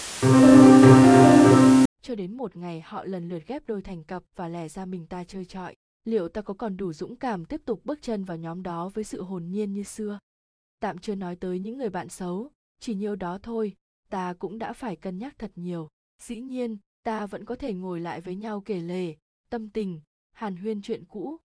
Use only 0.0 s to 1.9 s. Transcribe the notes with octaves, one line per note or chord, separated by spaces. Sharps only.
C3
C4
D4
C3
G4
C3 G4
F4
C3
D4
C3 C4